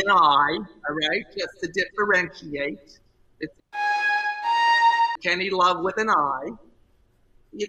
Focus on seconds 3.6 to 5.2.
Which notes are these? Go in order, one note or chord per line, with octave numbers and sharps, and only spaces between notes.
G#5
A#5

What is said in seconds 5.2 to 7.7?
Kenny Love with an I. You